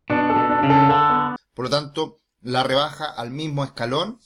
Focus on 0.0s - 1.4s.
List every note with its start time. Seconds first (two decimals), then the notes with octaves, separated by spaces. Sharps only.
0.10 B2 D4
0.30 A4
0.36 B2
0.49 D4
0.63 C#3
0.70 A4
0.89 D3 A4
1.10 B3